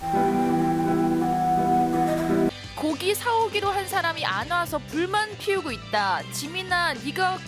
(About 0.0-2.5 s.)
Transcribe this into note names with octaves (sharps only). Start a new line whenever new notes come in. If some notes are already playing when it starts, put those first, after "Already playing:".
Already playing: E3 G5
G3 B3 E4
E3
G3 B3 E4
E3 F#5
G3 B3 E4
E3 F#5
D#5
E5
G3 B3 E4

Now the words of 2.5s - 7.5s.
고기 사오기로 한 사람이 안 와서 불만 피우고 있다. 지민아, 네가